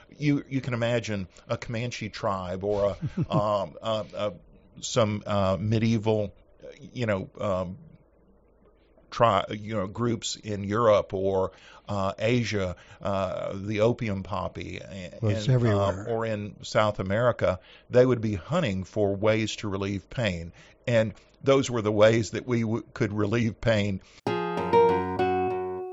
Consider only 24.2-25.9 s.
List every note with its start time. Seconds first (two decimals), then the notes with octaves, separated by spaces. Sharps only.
24.27 F3 G#4
24.57 F#2
24.73 A#4
24.89 F#2
25.19 F#2 F#4
25.50 F#2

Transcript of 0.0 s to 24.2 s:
you you can imagine a Comanche tribe or a, um, a, a some uh, medieval, you know, um, tri- you know, groups in Europe or uh, Asia, uh, the opium poppy, Well, and, uh, or in South America, they would be hunting for ways to relieve pain, and those were the ways that we w- could relieve pain